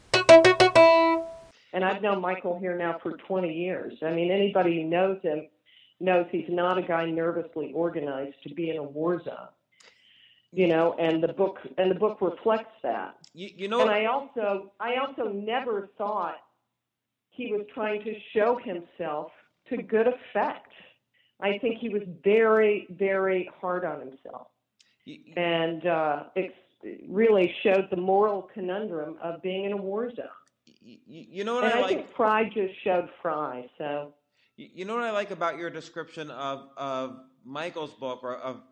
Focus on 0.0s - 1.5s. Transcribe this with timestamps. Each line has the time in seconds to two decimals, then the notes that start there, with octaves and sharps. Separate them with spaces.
0.14 F#4
0.29 E4
0.45 F#4
0.60 F#4
0.76 E4